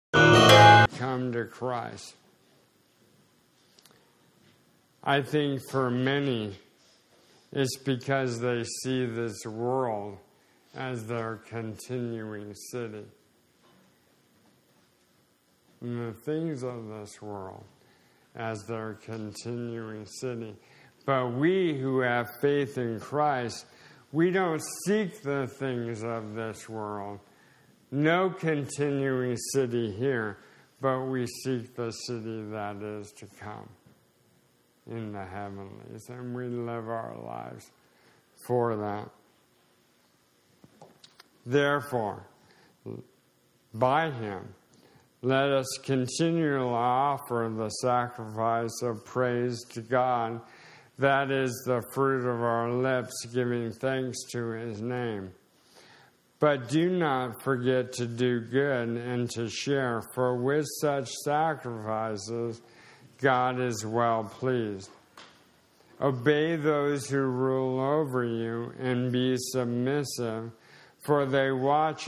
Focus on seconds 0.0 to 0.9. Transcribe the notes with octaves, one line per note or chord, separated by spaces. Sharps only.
D#2 A#2 D6 E6 F#6
A1 F#4 D#5 G7
C4 G#4 G6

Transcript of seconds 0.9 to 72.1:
come to Christ? I think for many, it's because they see this world as their continuing city. The things of this world as their continuing city. But we who have faith in Christ, we don't seek the things of this world. No continuing city here, but we seek the city that is to come in the heavenlies, and we live our lives for that. Therefore, by Him, let us continually offer the sacrifice of praise to God, that is the fruit of our lips, giving thanks to His name. But do not forget to do good and to share, for with such sacrifices God is well pleased. Obey those who rule over you and be submissive, for they watch